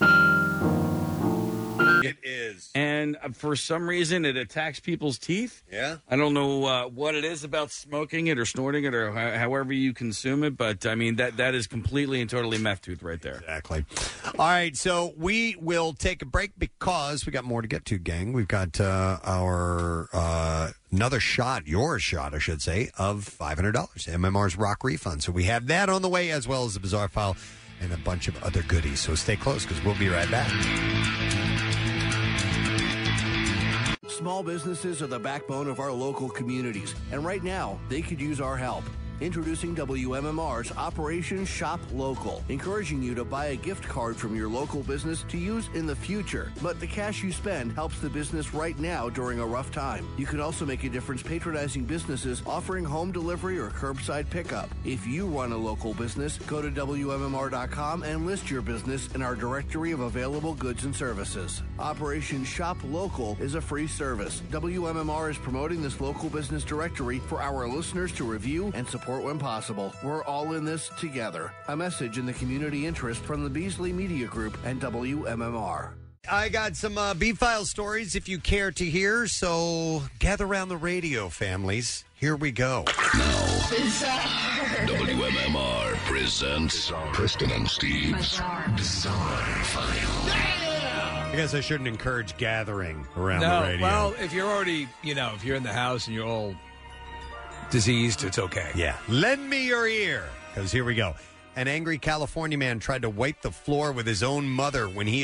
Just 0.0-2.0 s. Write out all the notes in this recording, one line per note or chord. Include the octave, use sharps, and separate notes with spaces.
F2 D#3 G3 F6
G1 F2 D#3 A#3
A#1 A2 A3 D#4
D3 F3 A#3 F4 F6
G6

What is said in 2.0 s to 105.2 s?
it is. and uh, for some reason, it attacks people's teeth. Yeah. I don't know uh, what it is about smoking it or snorting it or ho- however you consume it, but I mean that that is completely and totally meth tooth right there. Exactly. All right, so we will take a break because we got more to get to, gang. We've got uh, our uh, another shot, your shot, I should say, of five hundred dollars, MMR's Rock Refund. So we have that on the way, as well as the bizarre file and a bunch of other goodies. So stay close because we'll be right back. Small businesses are the backbone of our local communities, and right now, they could use our help. Introducing WMMR's Operation Shop Local, encouraging you to buy a gift card from your local business to use in the future. But the cash you spend helps the business right now during a rough time. You can also make a difference patronizing businesses offering home delivery or curbside pickup. If you run a local business, go to WMMR.com and list your business in our directory of available goods and services. Operation Shop Local is a free service. WMMR is promoting this local business directory for our listeners to review and support when possible. We're all in this together. A message in the community interest from the Beasley Media Group and WMMR. I got some uh, B file stories if you care to hear. So gather around the radio, families. Here we go. WMMR presents Preston and Steve's Bizarre, File. I guess I shouldn't encourage gathering around no, the radio. well, if you're already, you know, if you're in the house and you're all diseased, it's okay. Yeah. Lend me your ear. Because here we go. An angry California man tried to wipe the floor with his own mother when he